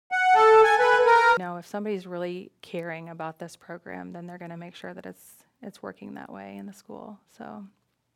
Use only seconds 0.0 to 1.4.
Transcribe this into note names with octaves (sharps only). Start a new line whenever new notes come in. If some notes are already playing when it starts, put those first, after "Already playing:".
F#5
A4
G#5
B4
A#4